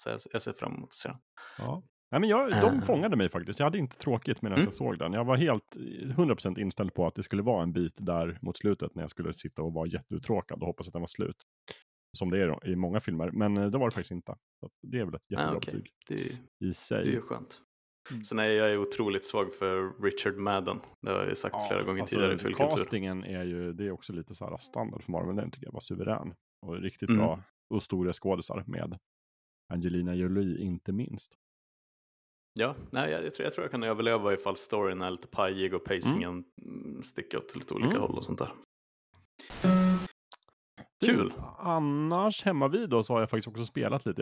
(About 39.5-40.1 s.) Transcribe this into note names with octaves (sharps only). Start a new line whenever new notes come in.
F#3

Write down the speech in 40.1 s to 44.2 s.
Kul! Annars hemma vid då så har jag faktiskt också spelat lite.